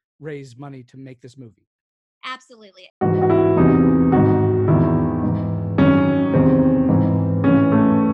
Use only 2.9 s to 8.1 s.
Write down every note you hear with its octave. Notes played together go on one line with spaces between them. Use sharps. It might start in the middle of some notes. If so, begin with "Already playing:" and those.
G#2 E3 F#4
F#4
E4
E2 C3 E3 D#4
G#2 D#3 F#4
E2 D#3 E4
G#2 E3
F#2 D#3 C#4
E2 C3 D#3 C4
G#2 E3
A2 E3 C#4
A3